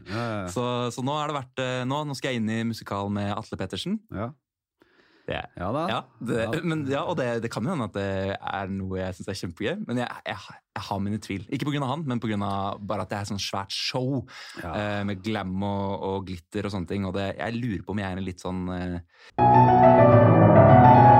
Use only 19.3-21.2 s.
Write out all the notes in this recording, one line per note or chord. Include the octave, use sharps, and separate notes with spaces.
B1 G#5
B2 A5
B1 F#5
B2 E5
A1 D5
A1
E3
G#2
C#2 E5
B2 F#5
C#2 A5
G#5
B2
G#5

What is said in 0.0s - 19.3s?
Ja, ja. Så, så nå, er det vært, eh, nå, nå skal jeg inn i musikal med Atle Pettersen. Ja, Det ja da. Ja, det. Men, ja, og det, det kan jo hende at det er noe jeg syns er kjempegøy, men jeg, jeg, jeg har mine tvil. Ikke pga. han, men pga. bare at det er sånn svært show Ja. eh, med glam og, og glitter og sånne ting. Og det, jeg lurer på om jeg er en litt sånn eh,